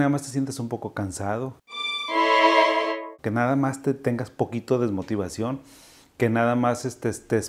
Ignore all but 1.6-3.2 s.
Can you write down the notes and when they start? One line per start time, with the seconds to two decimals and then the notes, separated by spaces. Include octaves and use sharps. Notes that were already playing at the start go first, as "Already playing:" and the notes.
1.72 D6
2.13 E4 A4 C#5 D#5 C6